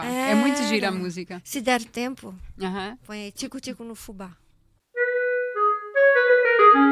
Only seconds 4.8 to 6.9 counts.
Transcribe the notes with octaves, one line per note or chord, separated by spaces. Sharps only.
B4
G#4
C#5
B4
B4
A#4
G#4
C#4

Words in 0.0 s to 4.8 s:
É muito gira a música. Se der tempo, Aham, põe aí Tico-Tico no fubá.